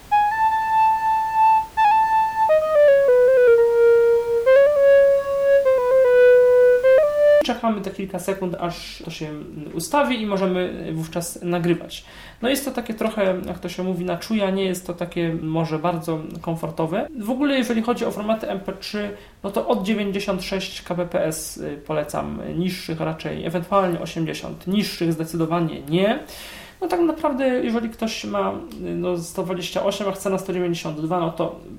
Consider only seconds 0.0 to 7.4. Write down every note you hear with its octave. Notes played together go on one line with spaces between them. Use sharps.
G#5
A5
A5
A5
G#5
A5
D#5
D#5
D5
C#5
B4
C5
B4
A#4
A#4
C5
C#5
D5
C#5
C5
B4
C5
B4
C5
D#5
D5